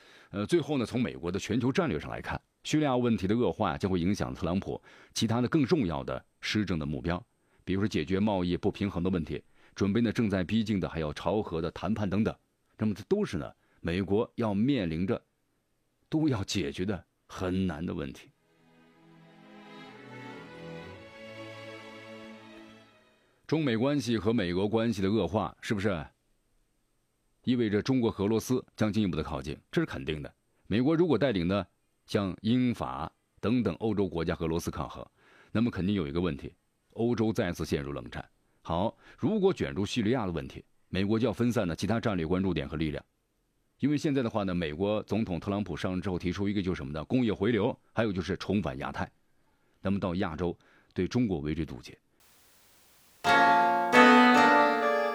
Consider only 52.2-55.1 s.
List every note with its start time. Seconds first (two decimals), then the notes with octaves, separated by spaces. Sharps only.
53.24 F3 A#3 C#4
53.93 B3 C#4 D#4 A4
54.34 A#3 D4 A4
54.80 G#4 D5